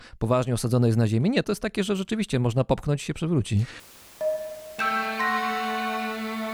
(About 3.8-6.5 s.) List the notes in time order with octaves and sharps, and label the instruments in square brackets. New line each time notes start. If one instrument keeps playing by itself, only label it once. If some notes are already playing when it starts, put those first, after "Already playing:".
[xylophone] D#5
[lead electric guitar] A3 [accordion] G5 [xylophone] E6 G6 E7
[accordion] F#5 [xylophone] C6 A#6